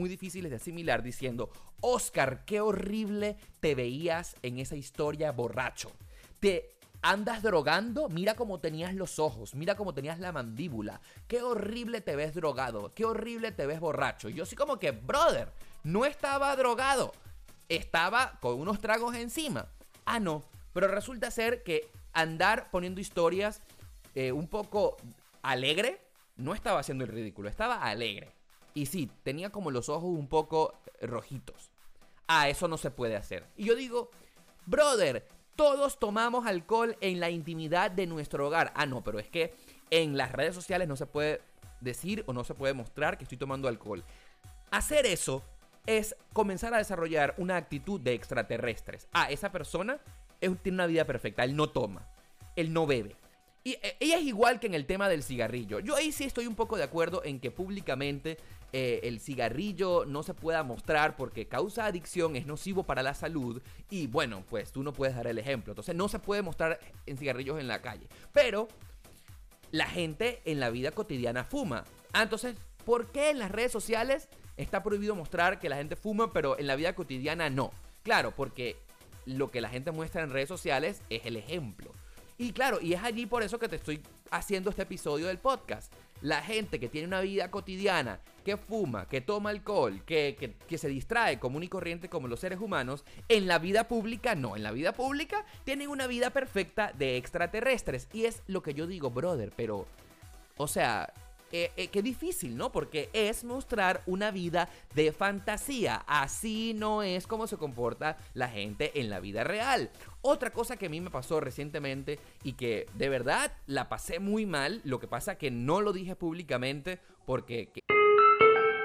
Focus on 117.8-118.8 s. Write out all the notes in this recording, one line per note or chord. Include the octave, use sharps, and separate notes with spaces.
G#4
E6
A4
G5